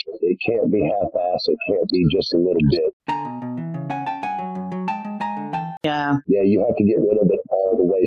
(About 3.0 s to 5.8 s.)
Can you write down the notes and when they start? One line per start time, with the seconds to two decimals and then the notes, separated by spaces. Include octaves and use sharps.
3.08 D3 G#5 A#5
3.25 B2
3.42 B2
3.57 E3
3.74 C#3
3.90 C#4 F#5 G#5
4.06 C#4 G5 A5
4.23 G2 F#5 G#5
4.39 F#3
4.55 F#2
4.72 F#3
4.88 G#3 G5 A5
5.05 G#3
5.20 G#3 G#5 A#5
5.37 D3
5.53 E3 G5 A5